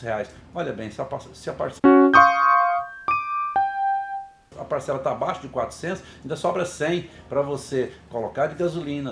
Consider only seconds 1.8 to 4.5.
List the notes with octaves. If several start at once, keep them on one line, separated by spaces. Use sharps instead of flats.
C#4 F#4
F5 C6 C#6 D#6 G6
D6 D#7
G5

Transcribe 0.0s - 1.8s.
reais. Olha bem, se a, se a par-